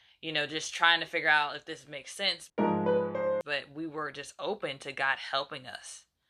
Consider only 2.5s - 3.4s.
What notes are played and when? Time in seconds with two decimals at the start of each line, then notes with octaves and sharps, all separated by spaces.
2.58 G#2 F3 G#3 A#4
2.86 B4
3.15 C5